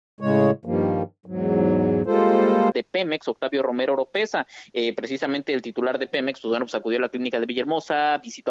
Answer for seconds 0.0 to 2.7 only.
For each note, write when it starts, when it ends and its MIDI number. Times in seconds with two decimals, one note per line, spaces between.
0.20 0.51 45
0.20 0.51 49
0.20 0.51 56
0.20 0.51 73
0.65 1.03 43
0.65 1.03 51
0.65 1.03 53
0.65 1.03 55
0.65 1.03 58
1.26 2.02 40
1.26 2.02 44
1.26 2.02 54
2.06 2.69 55
2.06 2.69 56
2.06 2.69 58
2.06 2.69 65
2.06 2.69 69
2.06 2.69 72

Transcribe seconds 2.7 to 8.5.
de Pemex, Octavio Romero Oropesa. Eh, precisamente el titular de Pemex, bueno, pues acudió a la clínica de Villahermosa, visitó